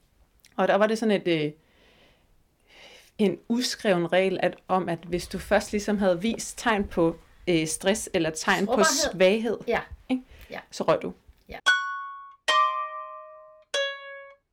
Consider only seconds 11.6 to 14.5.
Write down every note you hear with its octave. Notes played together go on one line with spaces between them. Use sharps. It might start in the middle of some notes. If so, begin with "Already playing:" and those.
C#6 F#6
D#5 C6 D6
C#5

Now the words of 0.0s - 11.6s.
Og der var det sådan et, øh, en uskreven regel at, om, at hvis du først ligesom havde vist tegn på øh, stress eller tegn på svaghed, Ja. så røg du.